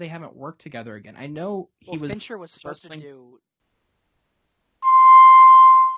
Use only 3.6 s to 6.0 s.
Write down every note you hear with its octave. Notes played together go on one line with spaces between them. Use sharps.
C6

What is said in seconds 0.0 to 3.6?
they haven't worked together again. I know he well, was Fincher was supposed to do